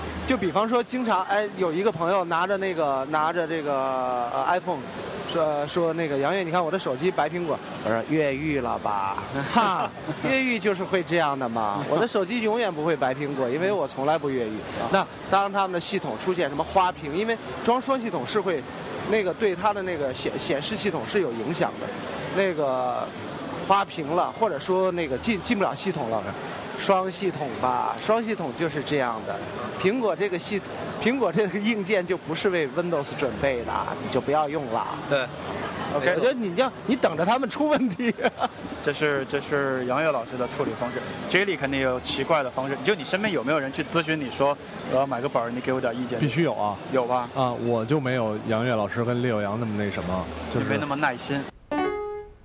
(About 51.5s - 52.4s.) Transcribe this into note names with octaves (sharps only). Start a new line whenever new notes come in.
D4
F#4
G#4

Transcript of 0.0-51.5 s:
就比方说经常哎有一个朋友拿着那个拿着这个 呃 iPhone。说说那个杨月，你看我的手机白苹果，我说越狱了吧？哈，越狱就是会这样的嘛。我的手机永远不会白苹果，因为我从来不越狱。那当他们的系统出现什么花屏，因为装双系统是会，那个对它的那个显显示系统是有影响的，那个花屏了，或者说那个进进不了系统了。双系统吧，双系统就是这样的。苹果这个系，苹果这个硬件就不是为 Windows 准备的，你就不要用了。对，OK。我觉得你要你等着他们出问题。这是这是杨越老师的处理方式。J 莉肯定有奇怪的方式。就你身边有没有人去咨询你说我要买个本儿，你给我点意见？必须有啊，有吧？啊，我就没有杨越老师跟李阳那么那什么，就是没那么耐心。